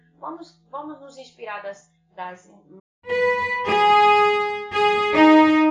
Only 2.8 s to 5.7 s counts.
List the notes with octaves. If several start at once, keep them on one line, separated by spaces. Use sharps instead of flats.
B4
G#4
G#4
D#4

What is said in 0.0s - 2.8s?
Vamos, vamos nos inspirar das das,